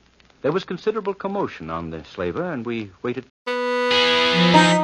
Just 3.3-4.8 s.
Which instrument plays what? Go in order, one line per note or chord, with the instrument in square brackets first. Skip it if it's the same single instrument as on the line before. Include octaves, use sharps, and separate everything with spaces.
[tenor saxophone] B3
[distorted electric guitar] E4 G#4
[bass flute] F3
[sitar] D#4